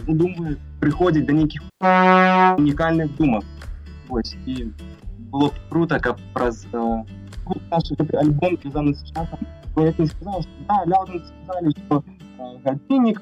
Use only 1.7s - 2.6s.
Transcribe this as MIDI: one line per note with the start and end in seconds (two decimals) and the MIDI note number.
1.83 2.52 54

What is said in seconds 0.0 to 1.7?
думаю прыходзіць да нейкіх